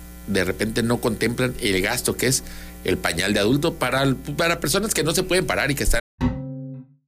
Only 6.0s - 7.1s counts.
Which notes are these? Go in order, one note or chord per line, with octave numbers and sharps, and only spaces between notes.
C#3 C4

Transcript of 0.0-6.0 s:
de repente no contemplan el gasto que es el pañal de adulto para, para personas que no se pueden parar y que están